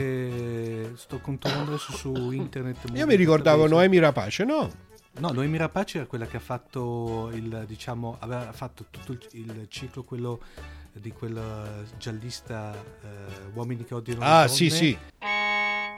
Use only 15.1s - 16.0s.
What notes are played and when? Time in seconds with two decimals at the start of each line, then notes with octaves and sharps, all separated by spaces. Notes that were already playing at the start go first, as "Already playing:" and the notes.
15.21 G#3 C#6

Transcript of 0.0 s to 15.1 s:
eh, sto controllando adesso su internet. Io mi ricordavo Noemi Rapace, no? No, Noemi Rapace era quella che ha fatto il, diciamo, aveva fatto tutto il, il ciclo quello di quel giallista eh, Uomini che odiano ah, sì, sì.